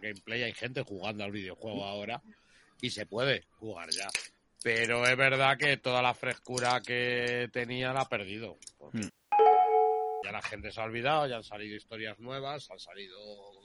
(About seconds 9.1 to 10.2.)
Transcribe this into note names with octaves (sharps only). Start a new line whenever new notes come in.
G#5
A4
F#5
A4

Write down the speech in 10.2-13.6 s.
ya la gente se ha olvidado, ya han salido historias nuevas, han salido